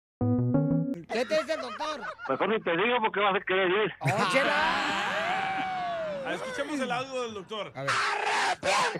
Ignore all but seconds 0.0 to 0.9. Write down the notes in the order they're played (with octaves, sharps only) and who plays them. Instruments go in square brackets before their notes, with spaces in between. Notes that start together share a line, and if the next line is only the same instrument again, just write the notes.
[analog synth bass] A2 [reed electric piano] B3
[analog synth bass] B2
[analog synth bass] D#3 [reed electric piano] C#4
[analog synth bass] E3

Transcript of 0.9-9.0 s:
¿Qué te dice el doctor? Mejor ni te digo porque vas a querer ir. ¡Oh, chela! Escuchemos el audio del doctor. A ver.